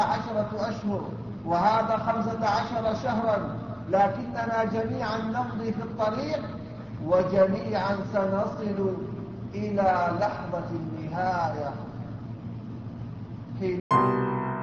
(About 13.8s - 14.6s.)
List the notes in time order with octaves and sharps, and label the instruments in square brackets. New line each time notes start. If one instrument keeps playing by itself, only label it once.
[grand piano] C2 B2 G3 C6